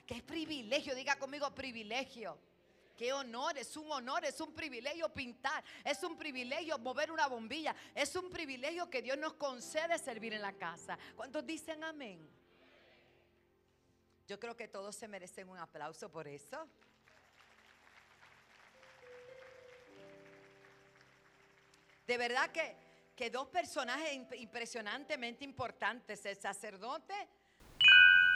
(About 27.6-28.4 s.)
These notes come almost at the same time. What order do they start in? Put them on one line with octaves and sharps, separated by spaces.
F#7 D#7 G6 F#6